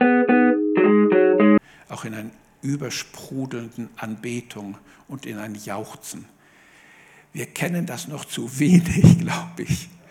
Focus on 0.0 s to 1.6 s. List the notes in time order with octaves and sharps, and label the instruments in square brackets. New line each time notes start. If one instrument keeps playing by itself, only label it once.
[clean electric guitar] B3 [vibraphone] G#4
[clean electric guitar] B3 [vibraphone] D#4
[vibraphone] G#4
[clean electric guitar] F#3
[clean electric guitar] G#3 [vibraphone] G#4
[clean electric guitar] F#3 [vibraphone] C#5
[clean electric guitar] G#3 [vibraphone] D#4